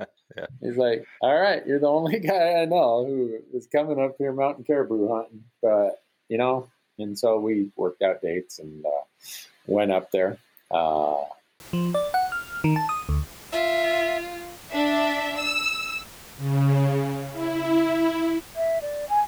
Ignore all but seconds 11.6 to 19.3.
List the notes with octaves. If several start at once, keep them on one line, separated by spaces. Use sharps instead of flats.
F3
D5
F#5
F6
D#3
A5
D#6
D2
F4 E5
D4 E5
E6
C#3
E4
E5
D5
G#5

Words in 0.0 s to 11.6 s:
yeah. He's like, all right, you're the only guy I know who is coming up here mountain caribou hunting, but you know, and so we worked out dates and uh, went up there. Uh,